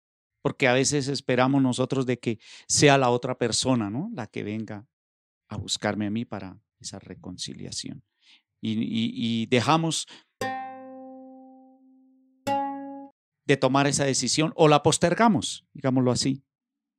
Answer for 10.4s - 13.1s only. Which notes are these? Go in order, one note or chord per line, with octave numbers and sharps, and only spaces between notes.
C4
C#4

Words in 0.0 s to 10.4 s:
porque a veces esperamos nosotros de que sea la otra persona, ¿no? La que venga a buscarme a mí para esa reconciliación. Y, dejamos